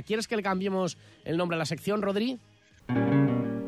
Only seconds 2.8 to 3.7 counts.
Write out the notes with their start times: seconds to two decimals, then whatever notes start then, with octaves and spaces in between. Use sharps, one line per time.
2.89 B2
2.95 A#2 G3 A#3 C#4
3.08 B2
3.12 C#3
3.28 B2
3.44 A#2